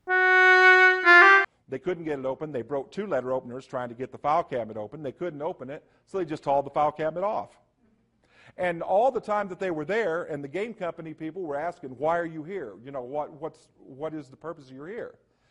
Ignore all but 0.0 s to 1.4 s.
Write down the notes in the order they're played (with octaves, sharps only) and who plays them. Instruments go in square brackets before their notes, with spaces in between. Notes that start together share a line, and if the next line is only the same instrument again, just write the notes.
[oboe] F#4
F4
G4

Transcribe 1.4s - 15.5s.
They couldn't get it open. They broke two letter openers trying to get the file cabinet open. They couldn't open it, so they just hauled the file cabinet off. And all the time that they were there, and the game company people were asking, "Why are you here? You know, what what's what is the purpose of your here?"